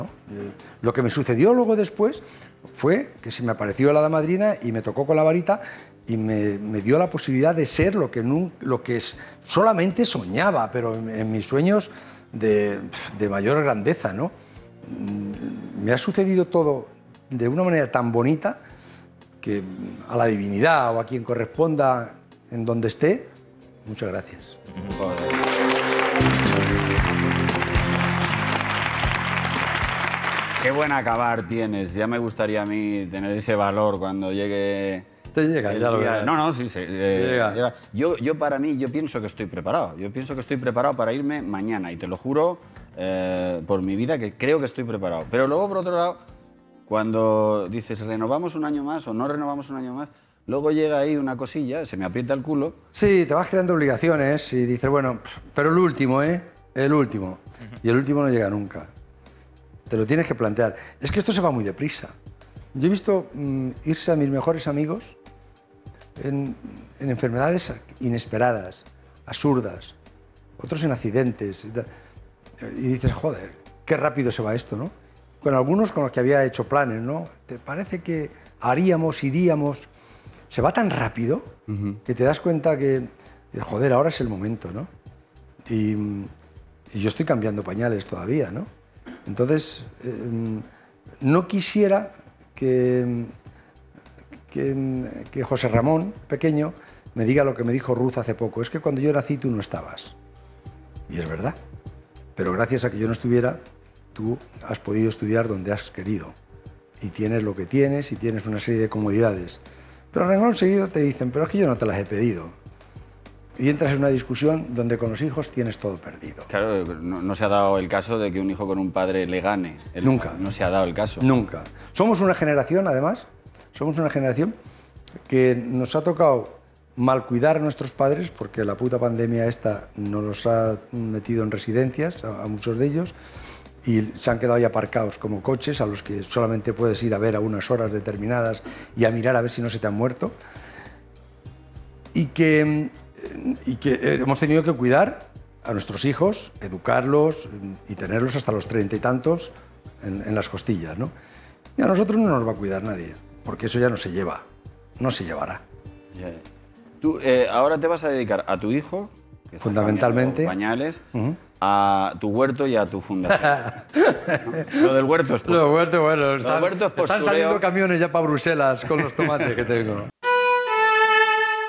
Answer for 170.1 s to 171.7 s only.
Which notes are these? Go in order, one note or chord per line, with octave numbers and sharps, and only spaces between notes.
B4
A4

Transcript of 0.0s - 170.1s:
Eh, Lo que me sucedió luego después fue que se me apareció la hada madrina y me tocó con la varita y me, dio la posibilidad de ser lo que, lo que solamente soñaba, pero en, en mis sueños de, mayor grandeza. ¿no? Mm, Me ha sucedido todo de una manera tan bonita que a la divinidad o a quien corresponda en donde esté, muchas gracias. Qué buen acabar tienes. Ya me gustaría a mí tener ese valor cuando llegue. Te llega, el ya lo día-. No, no, sí, sí, eh, Llega. llega. Yo, yo para mí, yo pienso que estoy preparado. Yo pienso que estoy preparado para irme mañana y te lo juro eh, por mi vida que creo que estoy preparado. Pero luego, por otro lado, cuando dices renovamos un año más o no renovamos un año más, luego llega ahí una cosilla, se me aprieta el culo. Sí, te vas creando obligaciones y dices, bueno, pero el último, ¿eh? El último. Y el último no llega nunca. Te lo tienes que plantear. Es que esto se va muy deprisa. Yo he visto mm, irse a mis mejores amigos en, en enfermedades inesperadas, absurdas, otros en accidentes. y dices, joder, qué rápido se va esto, ¿no? Con algunos con los que había hecho planes, ¿no? ¿Te parece que haríamos, iríamos? Se va tan rápido que te das cuenta que, joder, ahora es el momento, ¿no? Y, y yo estoy cambiando pañales todavía, ¿no? Entonces, eh, no quisiera que, que, que José Ramón, pequeño, me diga lo que me dijo Ruth hace poco. Es que cuando yo nací tú no estabas. Y es verdad. Pero gracias a que yo no estuviera, tú has podido estudiar donde has querido. Y tienes lo que tienes y tienes una serie de comodidades. Pero renglón seguido te dicen, pero es que yo no te las he pedido. Y entras en una discusión donde con los hijos tienes todo perdido. Claro, no, no se ha dado el caso de que un hijo con un padre le gane. El- Nunca. No se ha dado el caso. Nunca. Somos una generación, además, somos una generación que nos ha tocado mal cuidar a nuestros padres porque la puta pandemia esta nos los ha metido en residencias, a, muchos de ellos, y se han quedado ahí aparcados como coches a los que solamente puedes ir a ver a unas horas determinadas y a mirar a ver si no se te han muerto. Y que, mm, y que eh, hemos tenido que cuidar a nuestros hijos, educarlos y tenerlos hasta los treinta y tantos en, en las costillas, ¿no? Y a nosotros no nos va a cuidar nadie, porque eso ya no se lleva, no se llevará. Tú eh, ahora te vas a dedicar a tu hijo, que está Fundamentalmente. pañales, a tu huerto y a tu fundación. ¿no? Lo del huerto es Lo huerto, bueno, están, huerto es están postureo. saliendo camiones ya para Bruselas con los tomates que tengo.